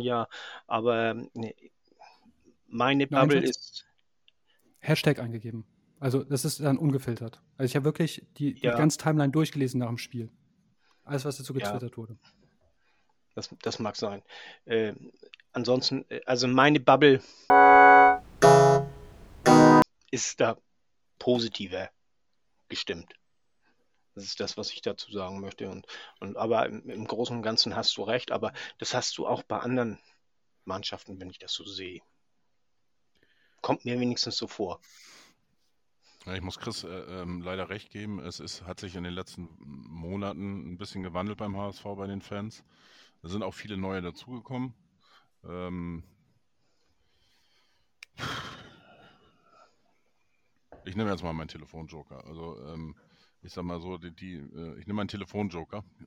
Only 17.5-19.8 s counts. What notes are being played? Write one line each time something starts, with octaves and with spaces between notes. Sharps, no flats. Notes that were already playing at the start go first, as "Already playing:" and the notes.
Already playing: C#4 G#4 B4 F#5
C#3 E3
B2 D#3 G#3 B3 D#4